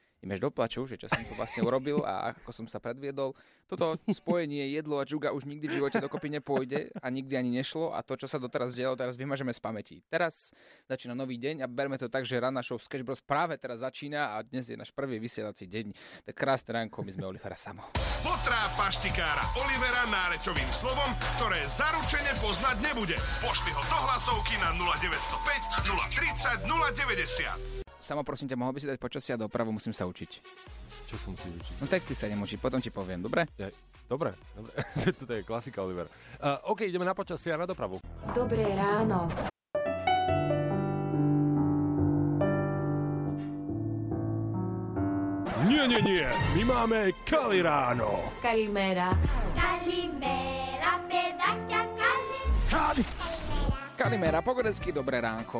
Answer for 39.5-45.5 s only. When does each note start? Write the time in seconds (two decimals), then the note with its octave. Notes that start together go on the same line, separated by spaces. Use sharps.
39.75 D5
39.86 F#2 E5
40.07 F#5
40.28 G1 E5
40.50 D5
40.70 G3
41.13 D3
41.56 F#2
41.98 G1
42.41 G3 D5
42.84 D3
43.26 G2
43.69 A1
44.11 A1
44.54 F#3
44.96 G2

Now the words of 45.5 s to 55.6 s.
Nie, nie, nie. My máme Kali ráno. Kalimera. Kalimera, pedaťa, Kali. Kalimera, pogodecký dobré ránko.